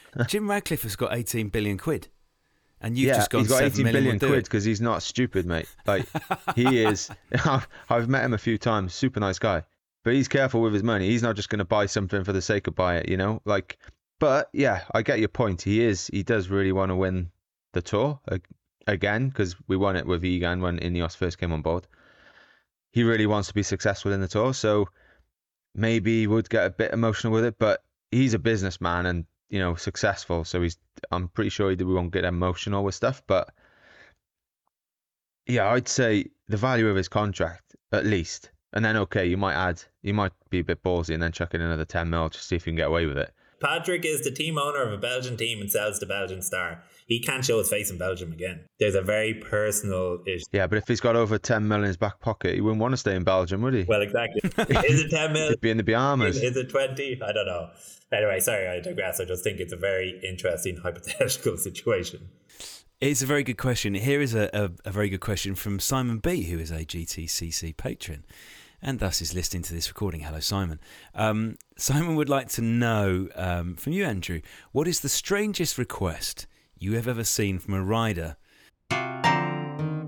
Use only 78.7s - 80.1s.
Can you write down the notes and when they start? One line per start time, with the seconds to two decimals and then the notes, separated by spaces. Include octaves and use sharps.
78.91 C3 F4 F#4
79.24 D3 F3 C4 A5 A#5
79.79 D#3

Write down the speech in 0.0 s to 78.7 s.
Jim Ratcliffe has got 18 billion quid, and you've yeah, just gone he's got 7 18 million billion quid because he's not stupid, mate. Like he is. I've met him a few times. Super nice guy, but he's careful with his money. He's not just going to buy something for the sake of buy it, you know. Like, but yeah, I get your point. He is. He does really want to win the tour again because we won it with Egan when Ineos first came on board. He really wants to be successful in the tour, so maybe he would get a bit emotional with it. But he's a businessman and you know successful, so he's. I'm pretty sure he won't get emotional with stuff, but yeah, I'd say the value of his contract at least, and then okay, you might add, you might be a bit ballsy and then chuck in another ten mil just see if you can get away with it. Patrick is the team owner of a Belgian team and sells the Belgian star. He can't show his face in Belgium again. There's a very personal issue. Yeah, but if he's got over ten mil in his back pocket, he wouldn't want to stay in Belgium, would he? Well, exactly. is it 10 mil? He'd be in the Bahamas. Is it 20? I don't know. Anyway, sorry, I digress. I just think it's a very interesting hypothetical situation. It's a very good question. Here is a, a, a very good question from Simon B, who is a GTCC patron and thus is listening to this recording. Hello, Simon. Um, Simon would like to know um, from you, Andrew, what is the strangest request you have ever seen from a rider